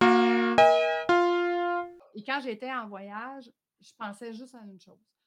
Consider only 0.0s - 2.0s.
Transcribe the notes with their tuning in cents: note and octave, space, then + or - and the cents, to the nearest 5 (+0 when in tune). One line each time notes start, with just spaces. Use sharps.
A#3 +0 F#4 -35 A#4 +0
A#4 +35 D#5 +45 G#5 -40
F4 +0 F5 +0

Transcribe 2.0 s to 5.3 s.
Et quand j'étais en voyage, je pensais juste à une chose.